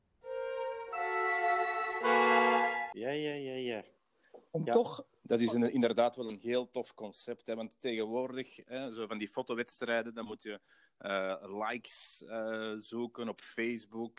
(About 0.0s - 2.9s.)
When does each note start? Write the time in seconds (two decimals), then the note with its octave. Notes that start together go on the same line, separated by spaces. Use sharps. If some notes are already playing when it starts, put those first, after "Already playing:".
0.24 A#4 C5
0.92 F#4 A4 F5 E6 B6
2.03 A#3 F#4 A4 B4 F5 G#5 A5 B6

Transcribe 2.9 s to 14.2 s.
Ja, ja, ja, ja. Om Ja. toch, Dat is een, inderdaad wel een heel tof concept. Hè? Want tegenwoordig, hè, zo van die fotowedstrijden, dan moet je eh, likes eh, zoeken op Facebook.